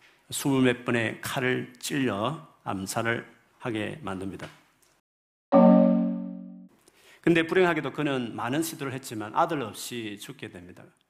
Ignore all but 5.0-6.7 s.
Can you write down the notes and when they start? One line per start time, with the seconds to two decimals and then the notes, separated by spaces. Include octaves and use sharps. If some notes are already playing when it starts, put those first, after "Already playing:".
5.52 F#3 A#3 C#4 C#5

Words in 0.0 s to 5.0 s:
스물 몇 번의 칼을 찔려 암살을 하게 만듭니다.